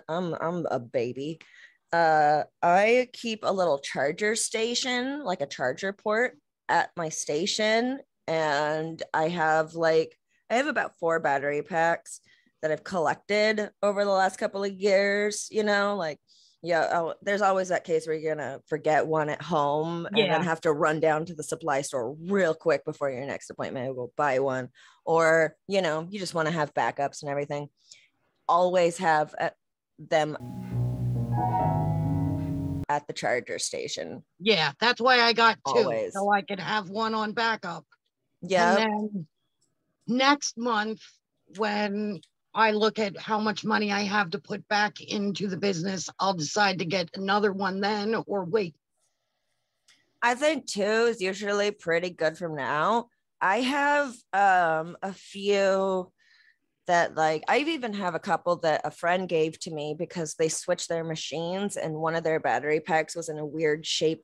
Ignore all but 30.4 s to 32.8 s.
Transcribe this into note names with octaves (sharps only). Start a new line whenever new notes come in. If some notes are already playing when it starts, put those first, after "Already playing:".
Already playing: B2 E5 G#5
F#3
B1
B1
A#2
G#5
E3 F#5 A#5
F#5 A#5
G#1 E5 G#5
G#1
F#2
D#3
F#1